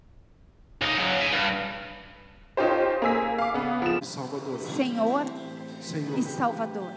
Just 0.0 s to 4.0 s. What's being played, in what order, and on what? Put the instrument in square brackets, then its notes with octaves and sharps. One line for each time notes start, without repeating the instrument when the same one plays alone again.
[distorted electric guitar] C#2 D#4
C#3 F#3
E5 G#5
G2
[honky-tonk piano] C#4 D#4 F4 G4 C5
A#3 G#4 G#5 E6 B6
F5 D6
C#3 B3
F3 E7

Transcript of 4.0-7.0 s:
e Salvador. Senhor Senhor e Salvador.